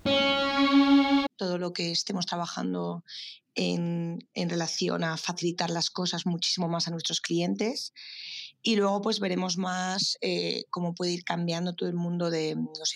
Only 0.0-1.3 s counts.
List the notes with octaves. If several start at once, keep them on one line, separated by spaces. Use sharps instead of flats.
C#4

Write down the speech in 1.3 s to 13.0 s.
Todo lo que estemos trabajando en, relación a facilitar las cosas muchísimo más a nuestros clientes. Y luego pues veremos más eh, cómo puede ir cambiando todo el mundo de los